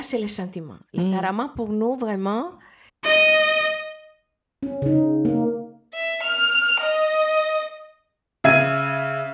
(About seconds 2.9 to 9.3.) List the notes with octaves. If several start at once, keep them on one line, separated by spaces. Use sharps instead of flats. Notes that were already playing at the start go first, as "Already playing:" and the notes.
D#5
C#4
C#3 D#4
A#3
E5
F6
D#5
C#3 E5 G#6 D#7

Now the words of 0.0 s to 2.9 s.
c'est le sentiment. Le Mm. tarama, pour nous, vraiment,